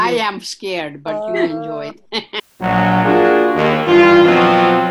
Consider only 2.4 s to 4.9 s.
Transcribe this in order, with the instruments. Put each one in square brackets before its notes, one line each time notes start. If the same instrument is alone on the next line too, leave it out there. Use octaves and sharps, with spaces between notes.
[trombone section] A#1 F#3
A#3 D4 F4 F#4 G#4
D#2
G2 E3 F4
B2 F3 F#3 C4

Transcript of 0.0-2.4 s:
I am scared, but you oh. enjoy it.